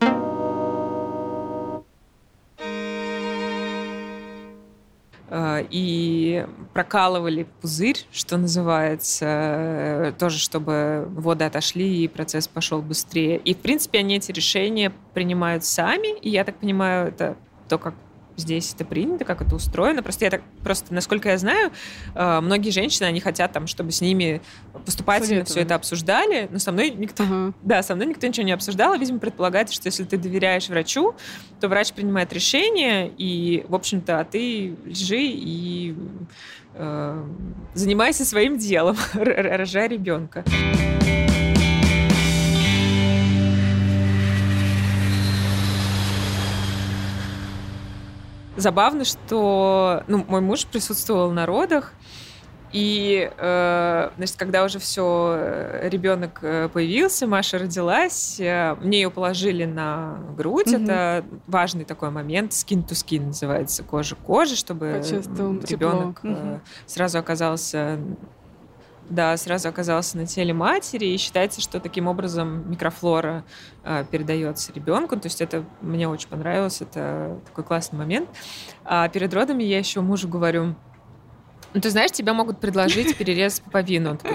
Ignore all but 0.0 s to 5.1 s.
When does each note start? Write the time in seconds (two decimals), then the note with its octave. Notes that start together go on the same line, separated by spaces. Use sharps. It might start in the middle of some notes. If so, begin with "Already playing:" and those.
0.01 G2 B2 A#3 C4 D#4
2.59 G#3 D#4 A#4